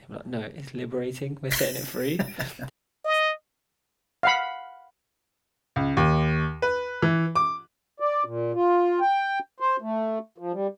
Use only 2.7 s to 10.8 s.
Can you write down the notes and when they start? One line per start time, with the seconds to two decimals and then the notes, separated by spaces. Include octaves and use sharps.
3.05 D#5
4.23 F5 F#5 B5
5.76 C#2
5.97 D#2
6.62 B4
7.02 E3
7.36 D6
8.00 D5
8.24 A#2
8.54 F4
9.01 G5
9.60 C5
9.82 A3
10.38 F3
10.53 G3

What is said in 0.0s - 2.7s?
He'd be like, No, it's liberating. We're setting it free.